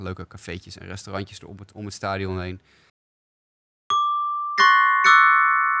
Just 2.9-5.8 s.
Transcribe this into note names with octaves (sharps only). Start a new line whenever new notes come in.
D6
C6 C#6 F#6 A6 A#6 C7
C#6 D6 E6 F#6 A6 C#7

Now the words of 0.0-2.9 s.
Leuke cafeetjes en restaurantjes er om het, om het stadion heen.